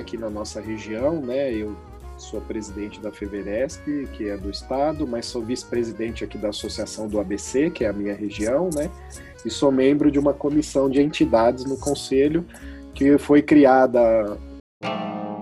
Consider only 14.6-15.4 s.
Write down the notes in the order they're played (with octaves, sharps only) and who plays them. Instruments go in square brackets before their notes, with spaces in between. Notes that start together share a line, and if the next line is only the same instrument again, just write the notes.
[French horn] G#2 [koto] F3 G3 A3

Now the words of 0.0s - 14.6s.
aqui na nossa região, né? Eu sou presidente da FEVERESP, que é do estado, mas sou vice-presidente aqui da Associação do ABC, que é a minha região, né? E sou membro de uma comissão de entidades no conselho que foi criada